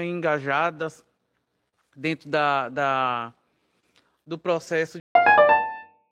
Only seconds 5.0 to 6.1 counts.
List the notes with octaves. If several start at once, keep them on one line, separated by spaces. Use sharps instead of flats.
F5
G#5
D5
A5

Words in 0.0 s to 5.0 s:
engajadas dentro da, da, do processo